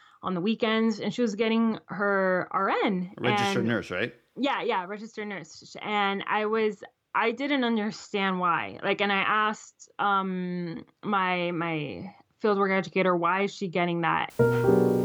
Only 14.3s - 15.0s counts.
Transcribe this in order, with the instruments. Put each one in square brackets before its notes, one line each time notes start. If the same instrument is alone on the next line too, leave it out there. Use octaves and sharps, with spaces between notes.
[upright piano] B2 [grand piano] A#4
[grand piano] G4
[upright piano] F#3 B3 D4 [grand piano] G#4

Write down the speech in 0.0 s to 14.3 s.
on the weekends, and she was getting her RN. Registered and, nurse, right? Yeah, yeah, registered nurse. And I was I didn't understand why. Like, and I asked um, my my fieldwork educator, why is she getting that?